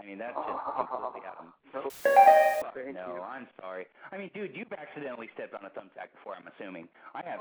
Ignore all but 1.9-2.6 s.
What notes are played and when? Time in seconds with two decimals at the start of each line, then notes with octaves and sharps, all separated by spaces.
2.05 C#5
2.16 G5
2.27 D#5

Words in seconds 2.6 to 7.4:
fuck thank no, you. I'm sorry. I mean, dude, you've accidentally stepped on a thumbtack before. I'm assuming. I have